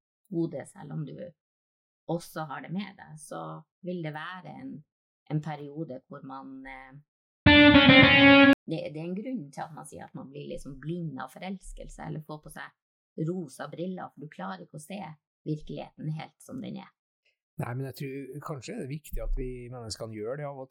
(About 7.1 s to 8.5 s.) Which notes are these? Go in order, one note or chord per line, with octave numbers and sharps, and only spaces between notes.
D4
C#4
C4
C#4